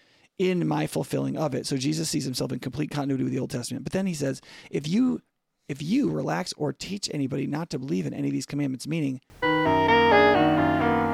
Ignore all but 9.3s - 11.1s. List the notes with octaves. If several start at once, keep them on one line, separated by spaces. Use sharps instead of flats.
D#3 B4
F#2 A#4
A#3 A#4
D4 G#4
D#3 F#4
F#2 F4
A#3 B3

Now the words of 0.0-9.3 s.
in my fulfilling of it. So Jesus sees himself in complete continuity with the Old Testament. But then he says, if you if you relax or teach anybody not to believe in any of these commandments, meaning